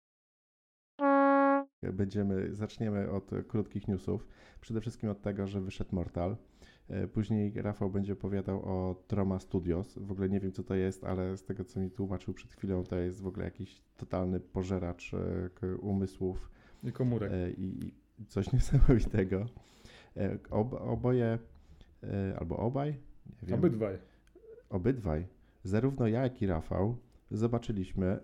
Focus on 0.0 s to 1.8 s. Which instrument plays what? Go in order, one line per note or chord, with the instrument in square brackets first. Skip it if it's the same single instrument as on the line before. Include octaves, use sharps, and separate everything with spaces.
[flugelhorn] C#4